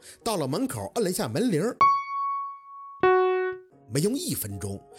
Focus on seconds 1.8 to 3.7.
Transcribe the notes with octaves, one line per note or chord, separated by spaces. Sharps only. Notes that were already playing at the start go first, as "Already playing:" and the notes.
C#6
F#4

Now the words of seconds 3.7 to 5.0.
没用一分钟，